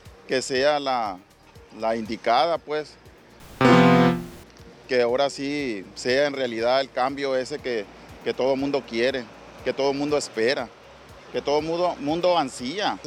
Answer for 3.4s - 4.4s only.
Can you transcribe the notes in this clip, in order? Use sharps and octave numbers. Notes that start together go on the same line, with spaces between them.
C3 F3 B3 F4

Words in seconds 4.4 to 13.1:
que ahora sí sea en realidad el cambio ese que, que todo el mundo quiere, que todo el mundo espera, que todo el mundo, mundo ansía.